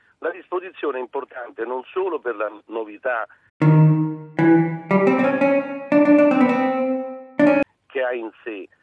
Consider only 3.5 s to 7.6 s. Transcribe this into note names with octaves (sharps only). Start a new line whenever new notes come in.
D#3
E3
G3
C4
C4
C#4
C#4
D4
D4
D4
C4
B3
C4
D4
C#4